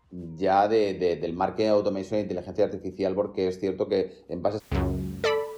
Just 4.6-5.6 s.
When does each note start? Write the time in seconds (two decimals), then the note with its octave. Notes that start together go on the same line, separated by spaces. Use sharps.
4.71 C#2 F#2
5.24 A4 D5 B5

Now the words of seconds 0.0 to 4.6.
ya de, del marketing automation e inteligencia artificial, porque es cierto que en base a